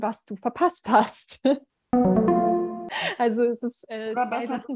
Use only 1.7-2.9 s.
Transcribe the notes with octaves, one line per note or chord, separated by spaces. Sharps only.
B3
F#3
A3
F4